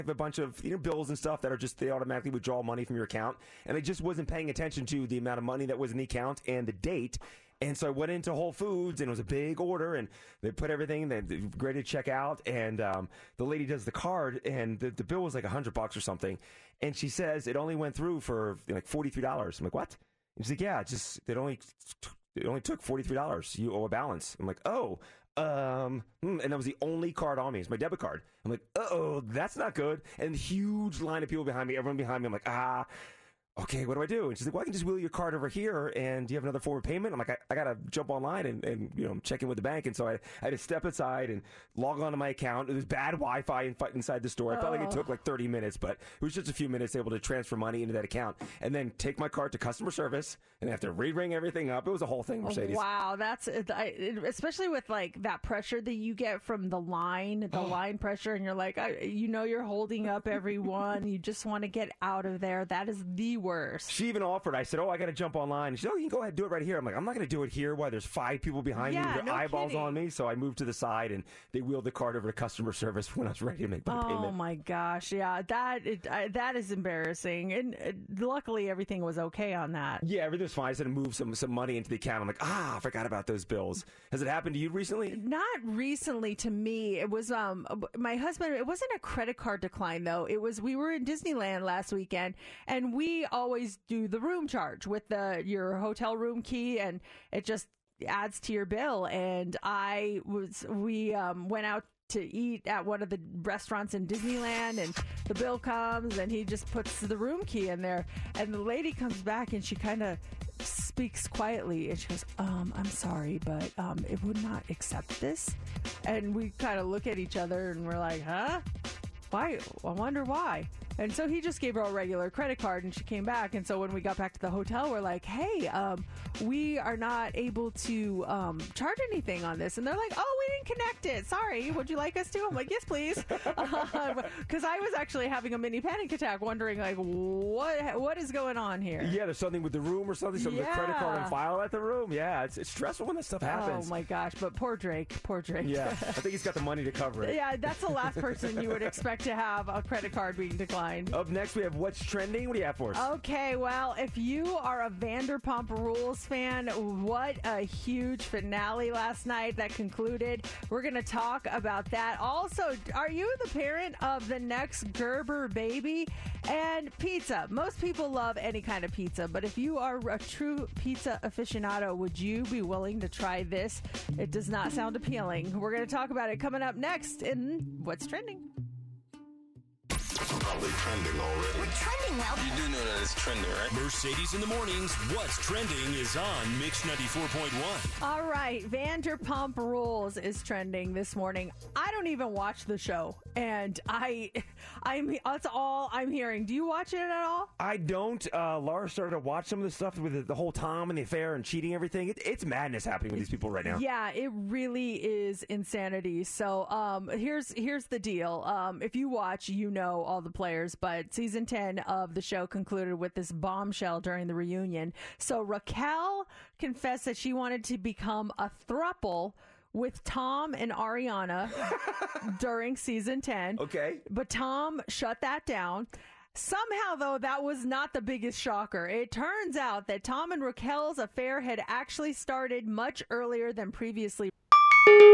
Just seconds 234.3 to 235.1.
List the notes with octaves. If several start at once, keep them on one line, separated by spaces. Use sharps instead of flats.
D6
C#7
G#4
G#4